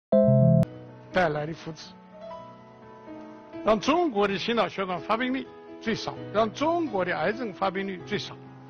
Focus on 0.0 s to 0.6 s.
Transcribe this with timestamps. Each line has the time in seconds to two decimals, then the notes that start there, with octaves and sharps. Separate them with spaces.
0.12 G#3 C5 E5
0.28 C3
0.42 E3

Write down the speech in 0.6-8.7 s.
带来的福祉，让中国的心脑血管发病率最少，让中国的癌症发病率最少，